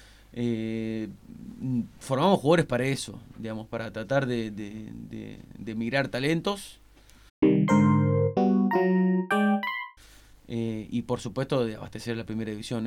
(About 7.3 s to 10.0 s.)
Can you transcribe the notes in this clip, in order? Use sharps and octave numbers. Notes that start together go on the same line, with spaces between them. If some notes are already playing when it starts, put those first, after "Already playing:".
C3 D#3 G3
G#2 D3 A#4 C5 C6
G3 B3 F#4
F#3 F4 A#5
G#3 D5 G5
B5 C6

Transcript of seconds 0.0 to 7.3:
Eh, formamos jugadores para eso, digamos, para tratar de, de, migrar talentos